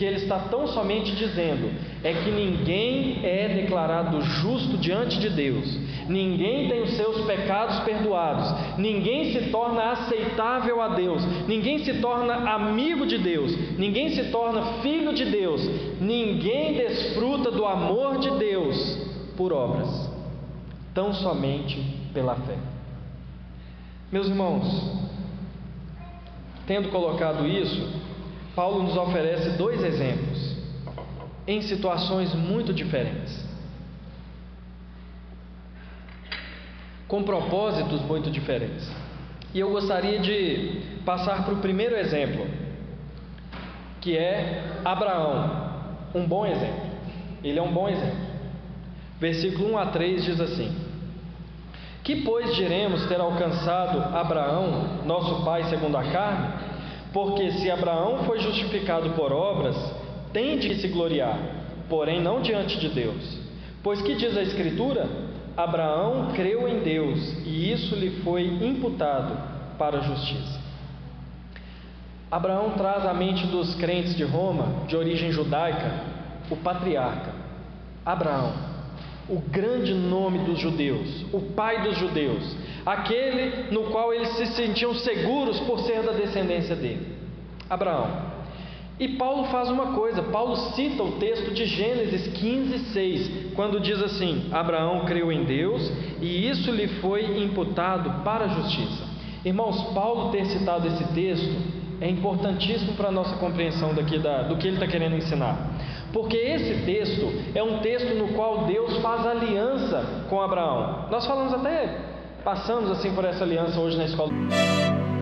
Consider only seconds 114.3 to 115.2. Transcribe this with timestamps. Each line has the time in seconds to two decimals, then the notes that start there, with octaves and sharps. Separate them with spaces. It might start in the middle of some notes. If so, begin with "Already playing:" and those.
Already playing: G2 D3 F#3 B3
114.52 D5 E5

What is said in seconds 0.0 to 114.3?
ele está tão somente dizendo é que ninguém é declarado justo diante de Deus, ninguém tem os seus pecados perdoados, ninguém se torna aceitável a Deus, ninguém se torna amigo de Deus, ninguém se torna filho de Deus, ninguém desfruta do amor de Deus por obras, tão somente pela fé. Meus irmãos, tendo colocado isso, Paulo nos oferece dois exemplos em situações muito diferentes, com propósitos muito diferentes. E eu gostaria de passar para o primeiro exemplo, que é Abraão, um bom exemplo. Ele é um bom exemplo. Versículo 1 a 3 diz assim: que, pois, diremos ter alcançado Abraão, nosso pai segundo a carne? Porque se Abraão foi justificado por obras, tem de se gloriar, porém não diante de Deus. Pois que diz a Escritura? Abraão creu em Deus e isso lhe foi imputado para a justiça. Abraão traz à mente dos crentes de Roma, de origem judaica, o patriarca, Abraão o grande nome dos judeus, o pai dos judeus, aquele no qual eles se sentiam seguros por ser da descendência dele. Abraão. E Paulo faz uma coisa, Paulo cita o texto de Gênesis 15, 6, quando diz assim: Abraão creu em Deus e isso lhe foi imputado para a justiça. Irmãos, Paulo ter citado esse texto é importantíssimo para a nossa compreensão daqui da, do que ele está querendo ensinar. Porque esse texto é um texto no qual Deus faz aliança com Abraão. Nós falamos até, passamos assim por essa aliança hoje na escola